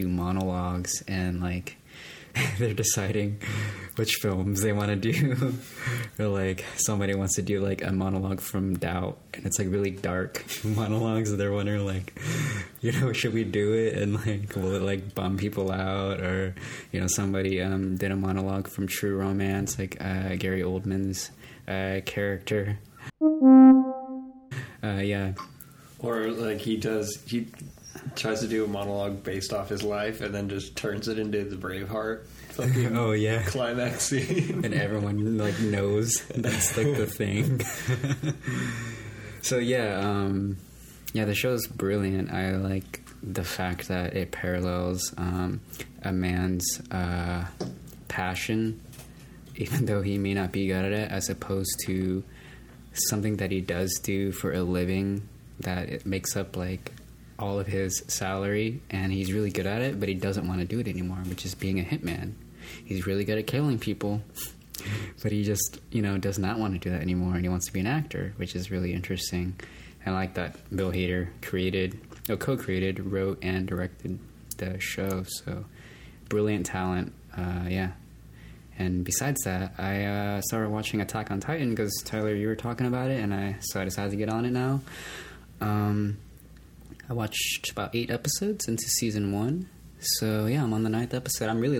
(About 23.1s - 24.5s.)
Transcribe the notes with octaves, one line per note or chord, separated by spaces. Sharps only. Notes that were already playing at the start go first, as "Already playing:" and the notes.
D#4
C4